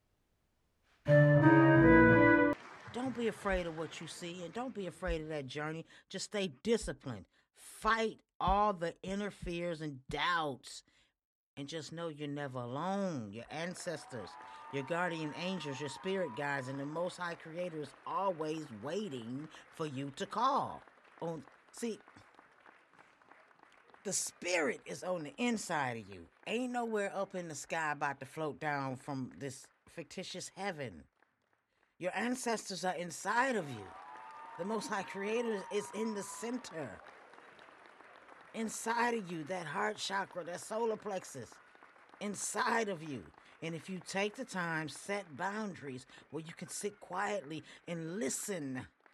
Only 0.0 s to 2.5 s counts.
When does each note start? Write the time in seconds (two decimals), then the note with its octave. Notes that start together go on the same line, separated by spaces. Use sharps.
1.07 D3 D5
1.41 C#3 D#4 E4
1.81 A#1 B4
2.12 D4